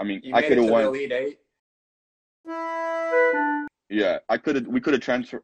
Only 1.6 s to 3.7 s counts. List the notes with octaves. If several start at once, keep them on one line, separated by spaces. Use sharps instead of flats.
E4
B4
D4